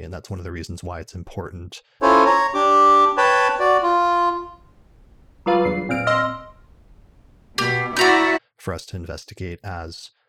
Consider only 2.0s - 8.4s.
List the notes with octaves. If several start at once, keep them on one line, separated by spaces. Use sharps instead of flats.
C#4 E4 F4 A4 C5 C#5
C#5 A#5
D4 G4 D6
B4 C#5 G5 A5 B5
F#4 D5
F4
F#3 G3 F4 B4 F5
G1 E2 C7
A#2 C4 F6 D7
D#5 C6 E6 F6 A#6
B2 G4
E4 F#4 D5 E5 A#5 G6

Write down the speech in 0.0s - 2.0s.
And that's one of the reasons why it's important